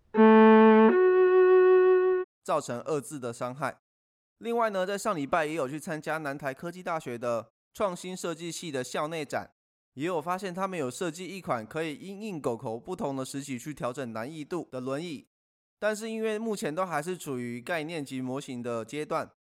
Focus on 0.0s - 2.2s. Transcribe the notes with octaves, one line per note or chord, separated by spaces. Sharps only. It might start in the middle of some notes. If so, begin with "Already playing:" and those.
A3
F#4